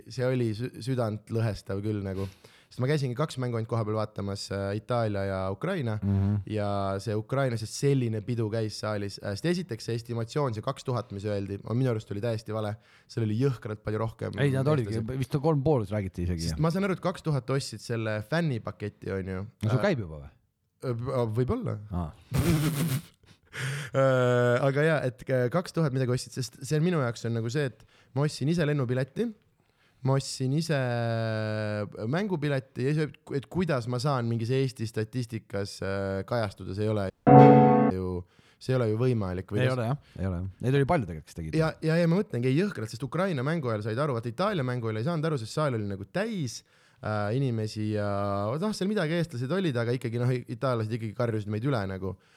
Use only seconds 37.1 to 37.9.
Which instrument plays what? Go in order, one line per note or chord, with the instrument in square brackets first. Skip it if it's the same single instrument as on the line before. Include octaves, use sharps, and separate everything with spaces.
[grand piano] C#3 [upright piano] B3
[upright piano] A3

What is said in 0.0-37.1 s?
see oli südantlõhestav küll nagu sest ma käisingi kaks mängu ainult kohapeal vaatamas äh,, Itaalia ja Ukraina mm. -hmm. ja see Ukraina, sest selline pidu käis saalis äh,, sest esiteks see estimatsioon, see kaks tuhat, mis öeldi, minu arust oli täiesti vale. seal oli jõhkralt palju rohkem. ei, nad olidki, vist on kolm pool räägiti isegi. ma saan aru, et kaks tuhat ostsid selle fännipaketi, on ju. no sul käib juba või? Äh, võib-olla ah. aga jaa, et kaks tuhat midagi ostsid, sest see on minu jaoks on nagu see, et ma ostsin ise lennupileti ma ostsin ise mängupileti ja siis, et kuidas ma saan mingis Eesti statistikas äh, kajastuda, see ei ole